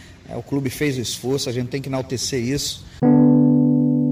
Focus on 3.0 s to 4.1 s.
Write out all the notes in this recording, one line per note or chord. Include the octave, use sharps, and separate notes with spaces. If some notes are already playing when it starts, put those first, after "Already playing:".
D3 B3 D4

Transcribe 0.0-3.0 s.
é, o clube fez o esforço, a gente tem que enaltecer isso.